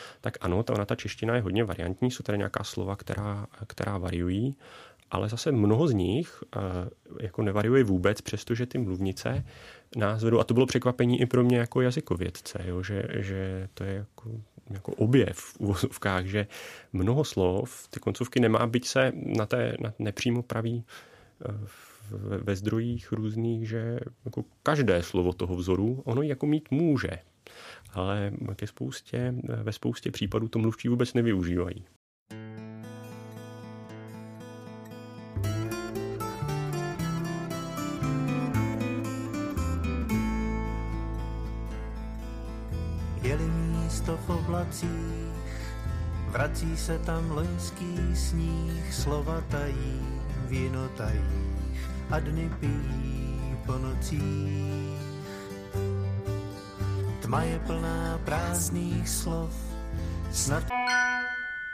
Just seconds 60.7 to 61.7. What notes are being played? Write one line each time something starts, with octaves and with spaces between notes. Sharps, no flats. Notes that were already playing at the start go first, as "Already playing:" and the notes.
Already playing: B3
F#6 A6 C7 G7